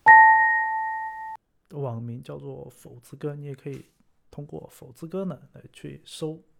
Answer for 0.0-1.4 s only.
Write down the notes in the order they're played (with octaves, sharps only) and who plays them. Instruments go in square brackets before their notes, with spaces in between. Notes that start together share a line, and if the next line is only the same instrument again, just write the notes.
[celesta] A5 A#6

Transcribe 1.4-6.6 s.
网名叫做否子哥，你也可以通过否子哥呢来去搜